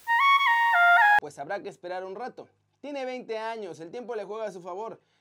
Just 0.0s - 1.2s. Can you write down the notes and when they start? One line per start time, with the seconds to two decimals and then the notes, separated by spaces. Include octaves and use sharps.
0.08 A#5
0.20 C#6
0.38 C#6
0.47 A#5
0.75 F5
0.97 A#5
1.02 G#5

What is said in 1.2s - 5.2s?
pues habrá que esperar un rato. Tiene 20 años, el tiempo le juega a su favor.